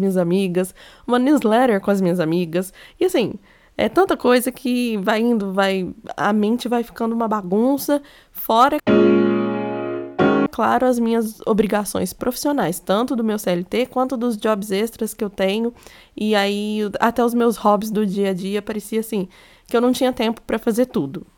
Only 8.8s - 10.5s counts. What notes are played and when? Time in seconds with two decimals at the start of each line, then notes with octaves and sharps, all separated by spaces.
8.87 A#2 G#3 C#4
10.19 D#3 G#3 C#4 F#4